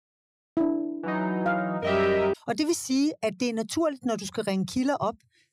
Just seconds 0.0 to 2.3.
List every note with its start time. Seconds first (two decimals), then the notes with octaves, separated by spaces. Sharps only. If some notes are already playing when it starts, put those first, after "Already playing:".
0.57 D4 E4
1.03 E3 F#3 D#4
1.46 F5
1.82 F#2 G3 G4 A#4 D#5 E5